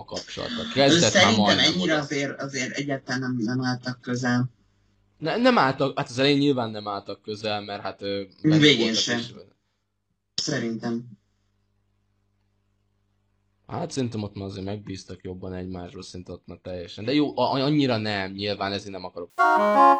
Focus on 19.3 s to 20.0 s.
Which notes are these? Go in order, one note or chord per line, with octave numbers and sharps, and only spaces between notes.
D#4 F#4 F5
G#3
C#4 F4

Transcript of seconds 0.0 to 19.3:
kapcsolata. Kezdett Szerintem már ennyire azért, azért egyáltalán nem, nem álltak közel. Ne, nem álltak, hát az elején nyilván nem álltak közel, mert hát... Végén sem. Is. Szerintem. Hát szerintem ott már azért megbíztak jobban egymásról, szinte ott már teljesen. De jó, annyira nem, nyilván ezért nem akarok